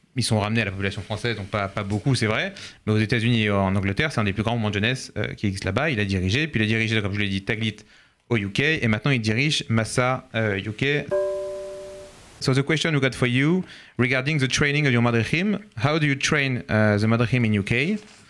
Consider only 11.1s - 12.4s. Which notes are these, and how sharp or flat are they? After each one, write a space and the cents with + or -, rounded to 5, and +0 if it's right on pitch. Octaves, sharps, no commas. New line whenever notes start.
F#4 +45 D5 +5 B5 +35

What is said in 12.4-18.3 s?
So the question we got for you regarding the training of your madrechim, how do you train uh, the madrechim in UK